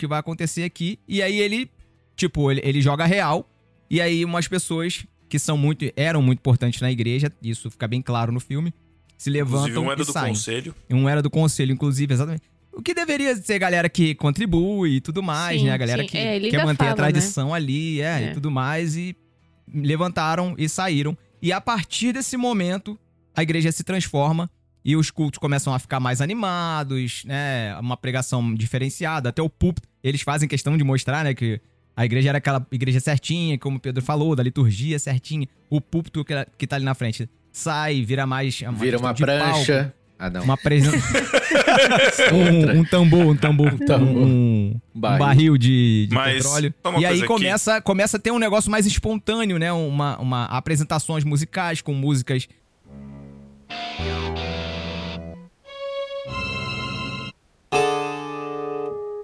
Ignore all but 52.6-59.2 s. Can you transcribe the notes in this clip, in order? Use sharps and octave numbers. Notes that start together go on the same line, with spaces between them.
C#2
D2 B3 F5
E2 G4 D5 F#5
A2 F3 A#3 B4
C#5
C2 F#2 A2 C6 E6 F6
D3 G#4 A4 D5 D#5